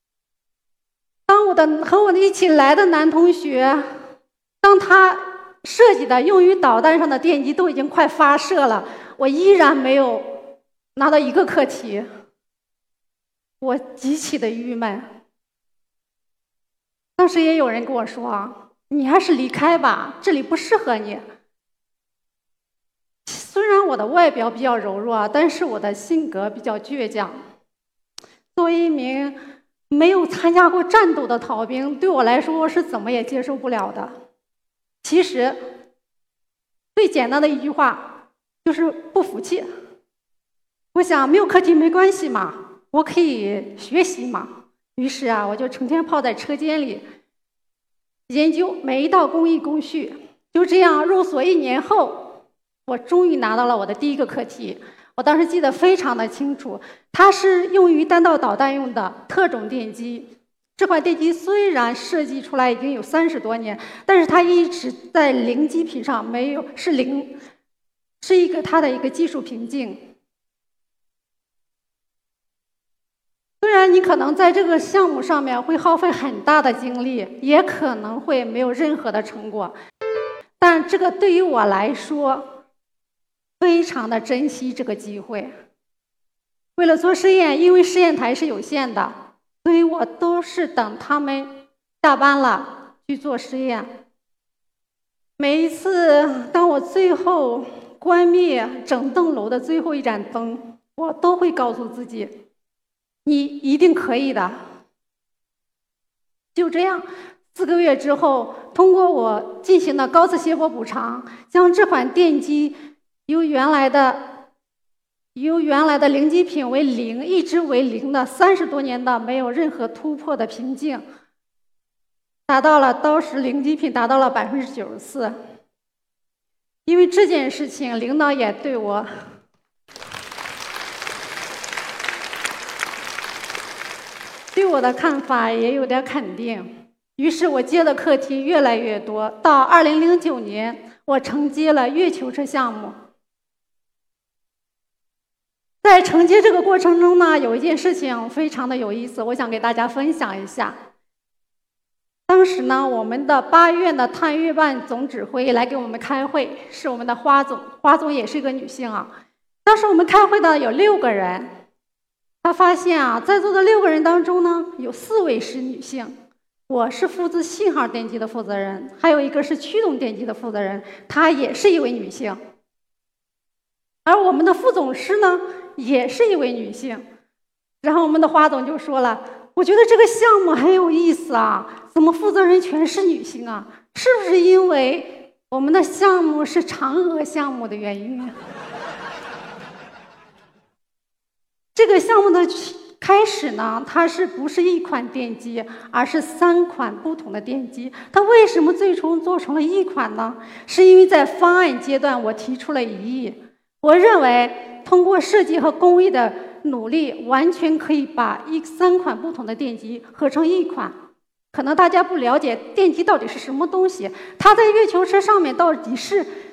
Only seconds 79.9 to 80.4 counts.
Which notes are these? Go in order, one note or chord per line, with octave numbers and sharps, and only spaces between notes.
A4 C5
B4 D5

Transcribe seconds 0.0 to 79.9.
当我的和我一起来的男同学，当他设计的用于导弹上的电机都已经快发射了，我依然没有拿到一个课题，我极其的郁闷。当时也有人跟我说：“你还是离开吧，这里不适合你。”虽然我的外表比较柔弱，但是我的性格比较倔强。作为一名没有参加过战斗的逃兵，对我来说是怎么也接受不了的。其实，最简单的一句话就是不服气。我想没有课题没关系嘛，我可以学习嘛。于是啊，我就成天泡在车间里研究每一道工艺工序。就这样入所一年后，我终于拿到了我的第一个课题。我当时记得非常的清楚，它是用于弹道导弹用的特种电机。这款电机虽然设计出来已经有三十多年，但是它一直在零基频上没有是零，是一个它的一个技术瓶颈。虽然你可能在这个项目上面会耗费很大的精力，也可能会没有任何的成果，